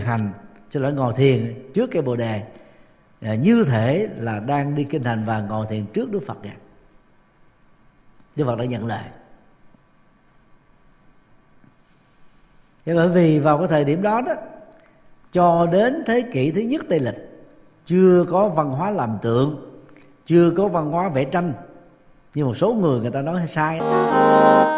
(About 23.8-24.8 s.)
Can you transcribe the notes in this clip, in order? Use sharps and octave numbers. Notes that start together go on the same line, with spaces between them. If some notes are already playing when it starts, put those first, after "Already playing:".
Already playing: D#2 D#3 A#3 C#4
F#4
D#2 D#3 G#3 C4 D#4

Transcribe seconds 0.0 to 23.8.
hành xin lỗi ngồi thiền trước cây bồ đề. À, như thể là đang đi kinh hành và ngồi thiền trước Đức Phật vậy Đức Phật đã nhận lời. Thế bởi vì vào cái thời điểm đó đó cho đến thế kỷ thứ nhất tây lịch chưa có văn hóa làm tượng chưa có văn hóa vẽ tranh. Như một số người người ta nói sai